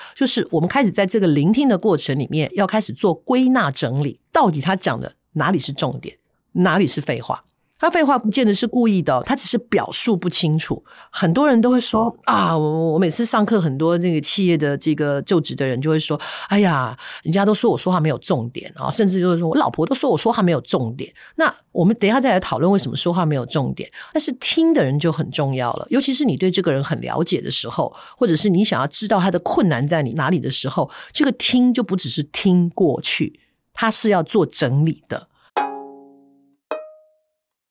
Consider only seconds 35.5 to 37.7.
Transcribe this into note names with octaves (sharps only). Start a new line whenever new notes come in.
C#3 G3 G#4
D#5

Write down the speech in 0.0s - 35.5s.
就是我们开始在这个聆听的过程里面，要开始做归纳整理，到底他讲的。哪里是重点，哪里是废话？他废话不见得是故意的，他只是表述不清楚。很多人都会说啊，我我每次上课，很多这个企业的这个就职的人就会说，哎呀，人家都说我说话没有重点啊，甚至就是说我老婆都说我说话没有重点。那我们等一下再来讨论为什么说话没有重点。但是听的人就很重要了，尤其是你对这个人很了解的时候，或者是你想要知道他的困难在你哪里的时候，这个听就不只是听过去，他是要做整理的。